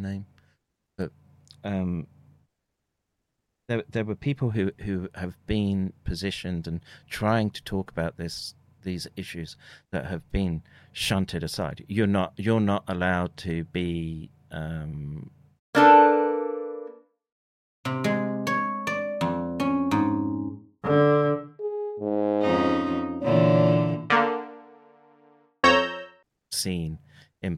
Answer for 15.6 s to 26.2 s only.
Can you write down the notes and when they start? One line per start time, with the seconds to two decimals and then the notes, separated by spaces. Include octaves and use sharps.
15.75 A#3 D4 A4 B4
17.85 C3
18.04 G#3
18.47 C#5
18.87 D5
19.21 F2
19.60 C#4
19.91 G#2
20.84 D3
21.60 G#4
22.00 G#2
22.41 F2 C#4 D#4
23.22 A#2 D3 E3 C#5
24.10 D3 A#3
25.63 F2 C#5 A#5 E6 G6